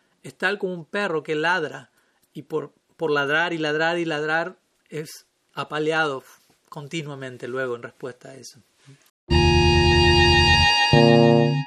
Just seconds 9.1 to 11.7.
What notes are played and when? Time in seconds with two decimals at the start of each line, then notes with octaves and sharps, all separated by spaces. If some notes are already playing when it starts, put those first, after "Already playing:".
9.31 F1 D#2 F4 G#5 A#5
10.93 A#2 D3 C4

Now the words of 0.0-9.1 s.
es tal como un perro que ladra y por, por ladrar y ladrar y ladrar es apaleado continuamente luego en respuesta a eso.